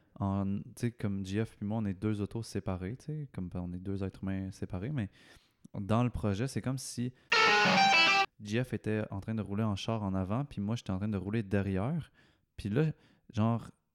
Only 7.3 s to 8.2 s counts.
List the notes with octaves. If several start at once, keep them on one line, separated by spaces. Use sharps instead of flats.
A4 A#4
G#3
F#3 G#3
G5
E4
G4